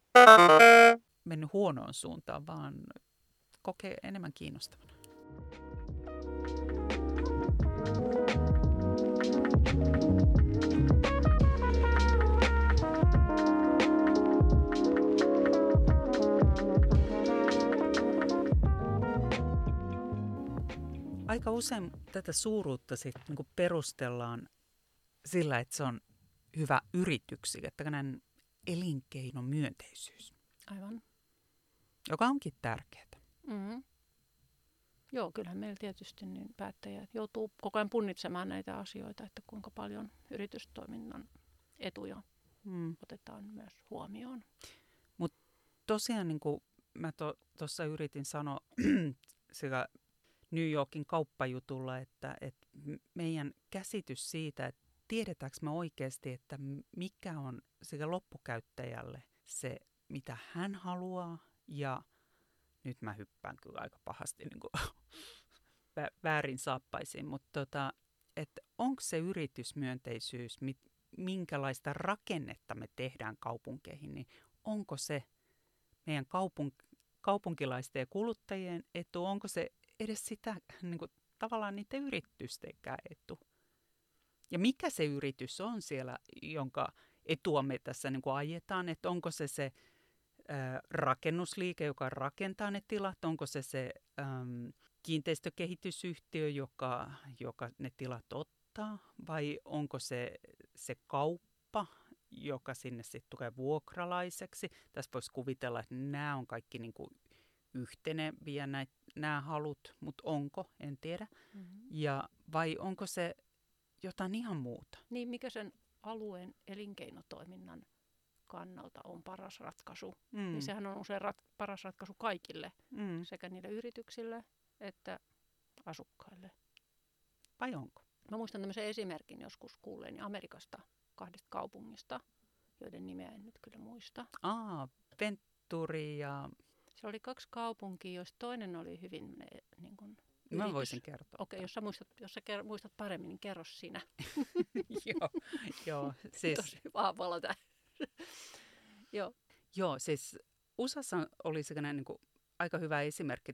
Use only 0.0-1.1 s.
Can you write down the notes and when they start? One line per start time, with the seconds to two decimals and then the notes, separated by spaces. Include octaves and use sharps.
0.16 B3
0.27 A3
0.37 F3
0.48 D#3
0.59 A#3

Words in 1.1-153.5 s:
mennyt huonoon suuntaan, vaan kokee enemmän kiinnostavana. Aika usein tätä suuruutta sit niinku perustellaan sillä, että se on hyvä yrityksille, tällainen elinkeinomyönteisyys, Aivan. joka onkin tärkeää. Mm-hmm. Joo, kyllähän meillä tietysti niin päättäjät joutuu koko ajan punnitsemaan näitä asioita, että kuinka paljon yritystoiminnan etuja mm. otetaan myös huomioon. Mutta tosiaan niin kuin mä tuossa to, yritin sanoa sekä New Yorkin kauppajutulla, että, että meidän käsitys siitä, että tiedetäänkö me oikeasti, että mikä on sekä loppukäyttäjälle se, mitä hän haluaa ja nyt mä hyppään kyllä aika pahasti niin kuin väärin saappaisiin, mutta tota, että onko se yritysmyönteisyys, minkälaista rakennetta me tehdään kaupunkeihin, niin onko se meidän kaupunk- kaupunkilaisten ja kuluttajien etu, onko se edes sitä niin kuin, tavallaan niiden yritystenkään etu? Ja mikä se yritys on siellä, jonka etua me tässä niin kuin ajetaan, että onko se se rakennusliike, joka rakentaa ne tilat, onko se se äm, kiinteistökehitysyhtiö, joka, joka ne tilat ottaa, vai onko se se kauppa, joka sinne sitten tulee vuokralaiseksi. Tässä voisi kuvitella, että nämä on kaikki niin kuin yhteneviä näitä, nämä halut, mutta onko, en tiedä. Mm-hmm. Ja vai onko se jotain ihan muuta? Niin, mikä sen alueen elinkeinotoiminnan kannalta on paras ratkaisu, mm. niin sehän on usein rat, paras ratkaisu kaikille, mm. sekä niille yrityksille että asukkaille. Vai onko? Mä muistan tämmöisen esimerkin joskus kuulleeni Amerikasta kahdesta kaupungista, joiden nimeä en nyt kyllä muista. Aa, Venturi ja... Se oli kaksi kaupunkia, joista toinen oli hyvin niin kuin, Mä voisin kertoa. Okei, okay, jos sä muistat, jos sä ker- muistat paremmin, niin kerro sinä. joo, joo, siis... Tosi vahvalla tämä Joo. Joo, siis USAssa oli sellainen niin kuin, aika hyvä esimerkki.